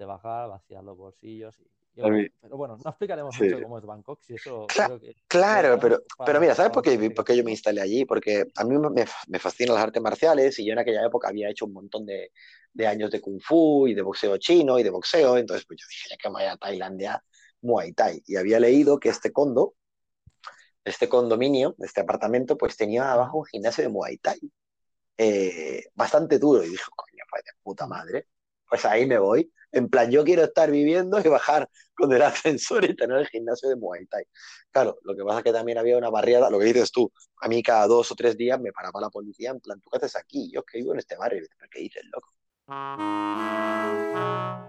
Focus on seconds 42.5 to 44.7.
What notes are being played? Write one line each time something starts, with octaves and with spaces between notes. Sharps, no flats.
C#3
G#2 D#4
A3 E4
G#4
B2 F#3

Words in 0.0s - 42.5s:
bajar, vaciar los bolsillos. Y, pero bueno, no explicaremos mucho cómo es Bangkok. Si eso claro, pero, pero mira, ¿sabes por qué, por qué, yo me instalé allí? Porque a mí me, me, fascinan las artes marciales y yo en aquella época había hecho un montón de, de, años de kung fu y de boxeo chino y de boxeo. Entonces, pues yo dije, que me vaya a Tailandia Muay Thai. Y había leído que este condo, este condominio, este apartamento, pues tenía abajo un gimnasio de Muay Thai. Eh, bastante duro. Y dije, coño, pues de puta madre. Pues ahí me voy. En plan, yo quiero estar viviendo y bajar con el ascensor y tener el gimnasio de Muay Thai. Claro, lo que pasa es que también había una barriada, lo que dices tú, a mí cada dos o tres días me paraba la policía, en plan, ¿tú qué haces aquí? Yo que vivo en este barrio. ¿Qué dices, loco?